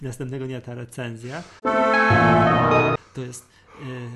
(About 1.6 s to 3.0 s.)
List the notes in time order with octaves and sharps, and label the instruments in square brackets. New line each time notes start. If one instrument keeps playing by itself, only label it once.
[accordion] A3 A4 [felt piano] C4
[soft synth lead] G#5
[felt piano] A1 A#2 [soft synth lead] G#5
[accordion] F#2 B2 D#3 [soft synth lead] D#5
[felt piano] A4 D#5 [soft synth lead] D#6